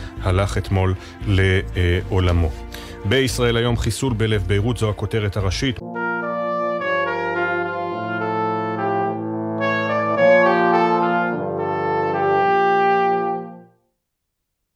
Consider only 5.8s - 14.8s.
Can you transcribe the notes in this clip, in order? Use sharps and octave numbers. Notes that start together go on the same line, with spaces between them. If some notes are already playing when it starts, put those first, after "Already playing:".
Already playing: A#2 F3
A#4
D5
G2 F3 C#5
A#4
F4
F4
A2 F3
A4
G4
A2 E3
C#5
D5
A#2 F3 C#5
G4
A4
F4
G2 D3 F3
A4
G4
A#2 F3